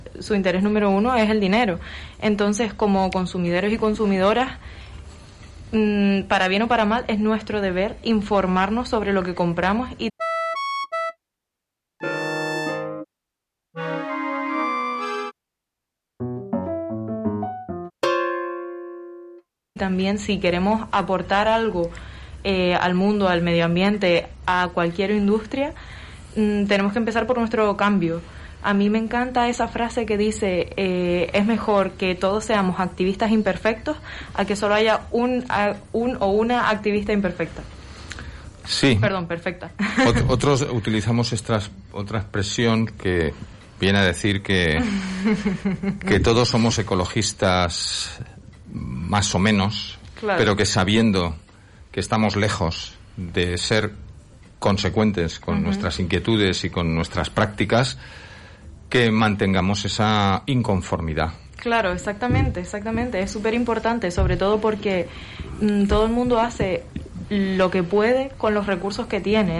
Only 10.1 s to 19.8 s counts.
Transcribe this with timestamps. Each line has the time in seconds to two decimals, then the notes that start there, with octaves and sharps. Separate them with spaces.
10.20 E5
10.55 C#6
10.93 E5
12.03 D#3 F4 B4 C#5 A5
12.66 D#4 C5
13.76 E3 C#4 D#4
14.09 C6
14.51 B3 D6
14.97 G#4 E6 G6
16.20 B2
16.37 G3
16.53 F#2
16.66 E4
16.89 A2
17.08 A3
17.25 G#2
17.42 F#5
17.69 F3
18.03 F4 C5 C#5